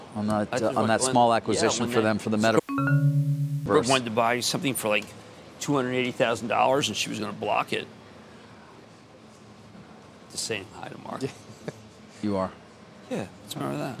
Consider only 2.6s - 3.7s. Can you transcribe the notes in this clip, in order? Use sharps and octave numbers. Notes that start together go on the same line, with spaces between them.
C#4
C#3
D3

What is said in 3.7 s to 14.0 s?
Zuckerberg wanted to buy something for like two hundred eighty thousand dollars, and she was going to block it. Just saying hi to Mark. You are. Yeah, what's wrong with that?